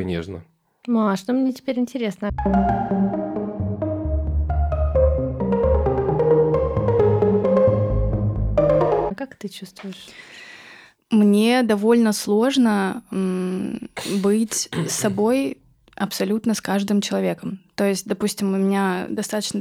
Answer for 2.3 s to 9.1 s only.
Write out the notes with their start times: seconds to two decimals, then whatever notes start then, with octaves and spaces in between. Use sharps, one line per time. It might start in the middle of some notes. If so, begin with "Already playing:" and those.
Already playing: C2
2.38 G#5
2.46 G3
2.54 F5
2.69 A#2 G5
2.91 G3
3.13 D#4
3.36 G#3
3.60 G2
3.82 D#4
4.05 D2
4.27 D2
4.50 D2 F5
4.72 D2 D#5
4.95 D2 C5
5.18 C3
5.40 G3 A#4
5.52 A#4
5.63 D2 C5
5.74 G#4
5.86 C3 G4
5.98 G4
6.09 D#3 G#4
6.19 A#4
6.31 D#3 A#4
6.54 D2 C5
6.77 G#2 C5
6.88 A#4
6.99 G#2 G#4
7.22 G3 G#4
7.44 G3 C5
7.57 C5
7.67 G#2
7.90 G#1
8.13 G#2
8.36 G#1
8.58 D#3 D5
8.70 C5
8.81 F4 A#4
8.92 G#4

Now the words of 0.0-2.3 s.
нежно. Маш, ну мне теперь интересно,